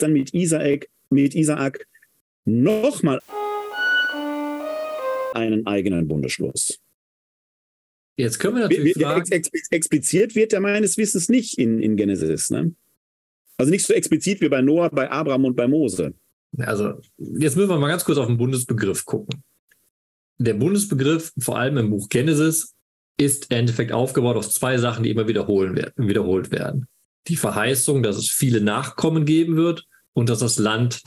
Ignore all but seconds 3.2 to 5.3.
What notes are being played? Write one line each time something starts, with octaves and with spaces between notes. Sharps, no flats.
G#4
F#6
D4
D#5
C5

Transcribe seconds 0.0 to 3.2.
dann mit Isaak, mit Isaak nochmal